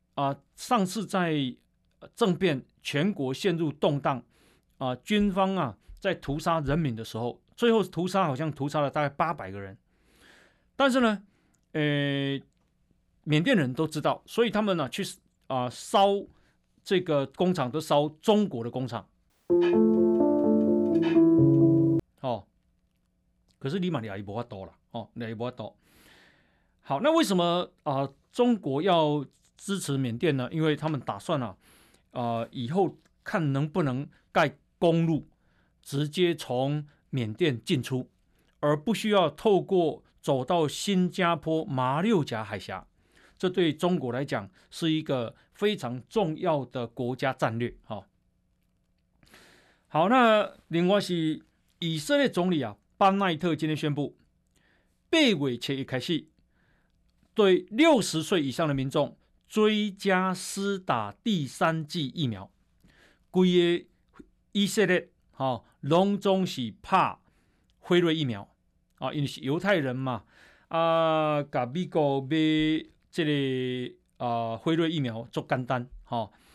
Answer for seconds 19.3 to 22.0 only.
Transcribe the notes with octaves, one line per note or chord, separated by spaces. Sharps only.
F3
A3
F3
D4
A3
F3
E3
E3
C#3
E3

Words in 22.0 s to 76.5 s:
哦。可是立马俩也不会多了哦，那也不会多。好，那为什么啊中国要支持缅甸呢？因为他们打算啊啊以后看能不能盖公路，直接从。缅甸进出，而不需要透过走到新加坡马六甲海峡，这对中国来讲是一个非常重要的国家战略。哈，好，那另外是以色列总理啊班奈特今天宣布，八月七日开始，对六十岁以上的民众追加施打第三剂疫苗，规个以色列。吼，隆中是怕辉瑞疫苗啊，因为是犹太人嘛啊，甲美国买这个啊辉瑞疫苗做简单哈，